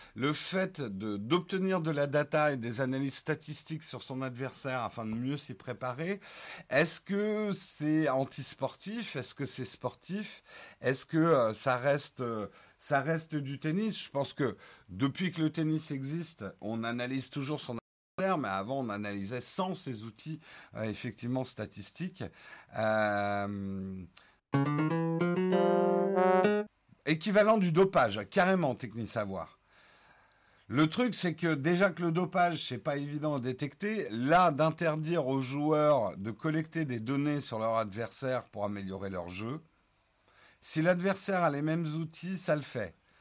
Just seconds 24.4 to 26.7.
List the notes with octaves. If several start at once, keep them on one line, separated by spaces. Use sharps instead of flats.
C#3
D3
D#3
E3
F3
F#3
F3 G3
F#3
G#3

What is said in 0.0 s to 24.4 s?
le fait d'obtenir de la data et des analyses statistiques sur son adversaire afin de mieux s'y préparer, est-ce que c'est anti-sportif? Est-ce que c'est sportif? Est-ce que euh, ça reste, euh, ça reste du tennis? Je pense que depuis que le tennis existe, on analyse toujours son mais avant on analysait sans ces outils euh, effectivement statistiques. Euh,